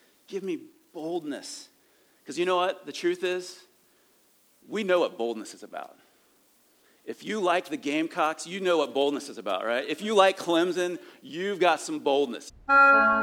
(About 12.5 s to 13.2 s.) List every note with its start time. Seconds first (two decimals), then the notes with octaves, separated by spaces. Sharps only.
12.69 C#4 G#5
12.93 A3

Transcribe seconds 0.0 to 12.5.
Give me boldness. Because you know what? The truth is, we know what boldness is about. If you like the Gamecocks, you know what boldness is about, right? If you like Clemson, you've got some boldness.